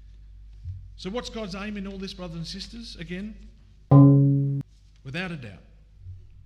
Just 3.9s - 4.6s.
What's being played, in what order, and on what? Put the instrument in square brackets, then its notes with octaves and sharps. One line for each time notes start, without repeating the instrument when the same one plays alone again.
[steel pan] C#3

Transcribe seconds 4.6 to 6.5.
without a doubt,